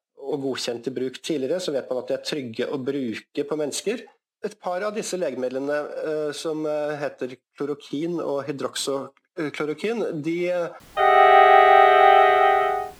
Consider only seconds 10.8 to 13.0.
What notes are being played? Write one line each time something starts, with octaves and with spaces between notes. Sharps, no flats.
G4 G#4 D#5 E5 F#5 G5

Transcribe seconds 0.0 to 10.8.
og godkjent til bruk tidligere, så vet man at de er trygge å bruke på mennesker. Et par av disse legemidlene eh, som heter klorokin og hydroksoklorokin, de